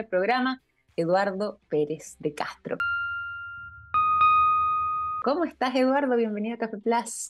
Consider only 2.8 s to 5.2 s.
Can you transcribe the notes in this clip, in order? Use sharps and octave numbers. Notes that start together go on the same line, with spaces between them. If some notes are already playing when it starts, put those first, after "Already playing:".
Already playing: F6
D#6
D#6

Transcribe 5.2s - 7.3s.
¿Cómo estás, Eduardo? Bienvenido a Café Plus.